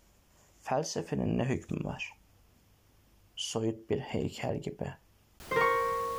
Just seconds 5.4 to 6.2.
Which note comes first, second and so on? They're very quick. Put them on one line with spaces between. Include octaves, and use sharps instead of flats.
C5 A#4 C#6